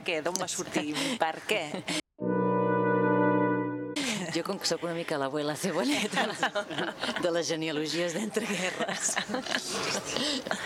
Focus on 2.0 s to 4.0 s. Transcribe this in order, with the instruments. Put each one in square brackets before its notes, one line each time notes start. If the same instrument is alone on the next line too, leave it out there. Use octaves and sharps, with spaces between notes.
[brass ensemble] B1 D4 A#4 B4